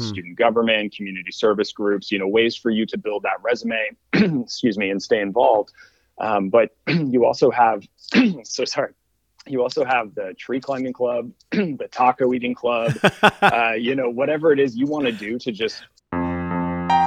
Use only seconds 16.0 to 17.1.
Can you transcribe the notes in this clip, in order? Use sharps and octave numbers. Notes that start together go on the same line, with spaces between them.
F2
F2
G5 A#5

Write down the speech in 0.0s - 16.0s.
mm-hmm. student government, community service groups. You know ways for you to build that resume. excuse me, and stay involved. Um, but you also have so sorry. You also have the tree climbing club, the taco eating club. uh, you know whatever it is you want to do to just